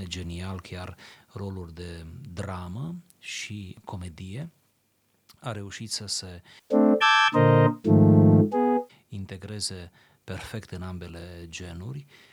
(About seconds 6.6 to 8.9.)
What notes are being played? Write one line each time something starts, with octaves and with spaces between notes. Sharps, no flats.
A3 C4 D4
A5 D6 E6 G6 G#6
A#2 D3 A#4 C5 D#5
G#2 D#3 F3 A3
B3 G#4